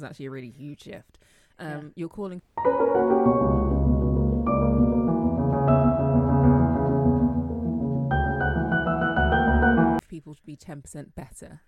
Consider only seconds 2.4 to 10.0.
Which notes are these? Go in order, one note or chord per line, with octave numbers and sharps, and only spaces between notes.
A#5
C#4 B4 B5
C#4 A#4 A#5
A#3 F#4 F#5
C#4 G4 G5
B2 C#5 C#6
C#2
C#2
C#2
B2
C#2
A#3
A#3
C#2 D5 D6
A#3
B2
A#3
E3
E2
C#3
C#3
E2 E5 E6
E2
C#3
E2
C#3
E2
E3
C#3
C#3
E2
E2
E2
A#3
E3
C#3
C#3
D2 G5 G6
C#3
D2 F#5 F#6
E3
E3 F#5 F#6
E3 E5 E6
E3 F#5 F#6
D2 F#5 F#6
A#3 G5 G6
D2
A#3 F#5 F#6
E3